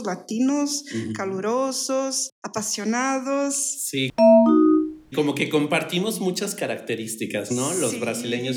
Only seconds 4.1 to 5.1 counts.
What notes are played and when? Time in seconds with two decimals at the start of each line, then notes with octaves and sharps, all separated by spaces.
4.18 A#3 E5
4.46 D#4 F#4